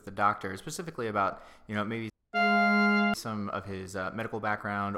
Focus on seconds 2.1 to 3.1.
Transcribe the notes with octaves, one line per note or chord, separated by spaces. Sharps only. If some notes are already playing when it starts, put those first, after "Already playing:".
G#3 F5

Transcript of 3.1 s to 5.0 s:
some of his uh, medical background